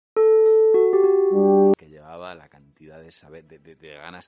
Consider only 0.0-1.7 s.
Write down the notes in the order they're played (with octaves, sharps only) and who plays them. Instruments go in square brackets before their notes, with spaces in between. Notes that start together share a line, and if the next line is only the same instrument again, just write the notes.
[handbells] A4
A4
F#4
G4
F#4
[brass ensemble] G3 D4 G4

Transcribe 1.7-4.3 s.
que llevaba, la cantidad de saber, de, de- de ganas